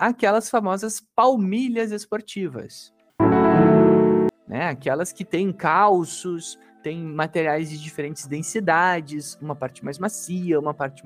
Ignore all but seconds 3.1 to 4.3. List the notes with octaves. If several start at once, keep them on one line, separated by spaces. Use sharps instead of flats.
A2 F#3 A3 C#4 E4
F#4
E4
D#3 F#3 A3